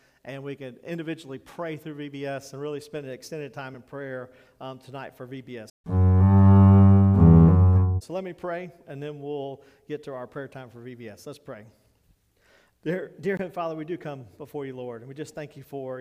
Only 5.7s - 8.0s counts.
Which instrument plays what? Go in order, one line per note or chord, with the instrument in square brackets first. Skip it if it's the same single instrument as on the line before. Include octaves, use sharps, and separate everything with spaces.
[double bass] F#2
G2
E2
F#2